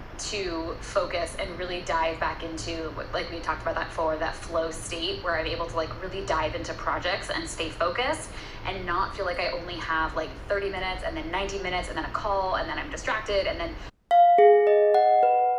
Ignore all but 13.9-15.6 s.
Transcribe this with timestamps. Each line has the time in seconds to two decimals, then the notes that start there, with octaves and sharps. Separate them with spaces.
14.11 F5
14.38 G#4
14.67 D#5
14.94 F#5
15.23 B4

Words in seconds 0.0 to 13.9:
to focus and really dive back into like we talked about that for that flow state where I'm able to like really dive into projects and stay focused and not feel like I only have like 30 minutes and then 90 minutes and then a call and then I'm distracted and then